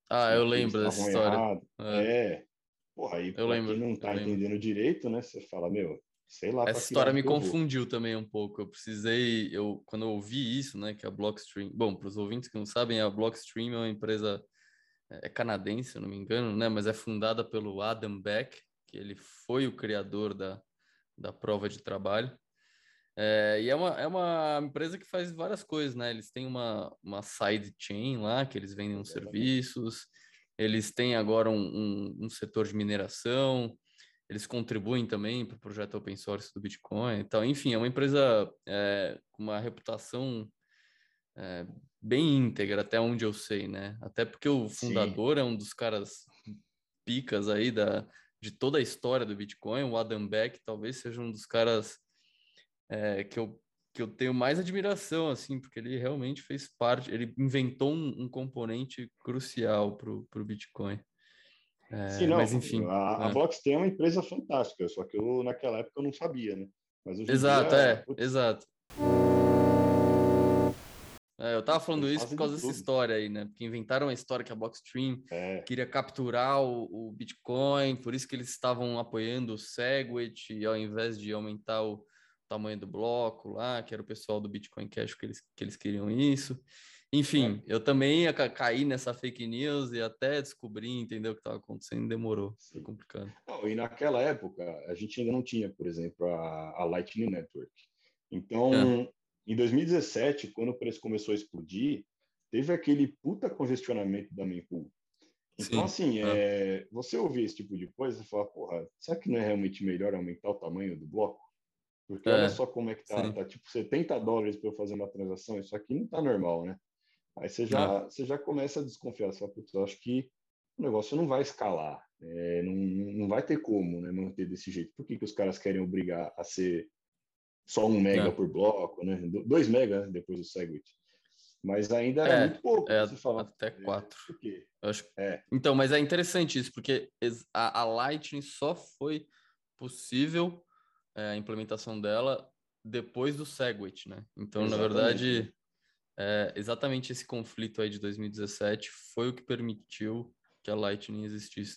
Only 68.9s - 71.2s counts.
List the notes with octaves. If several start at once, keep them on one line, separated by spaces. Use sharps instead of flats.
F#2 B2 D4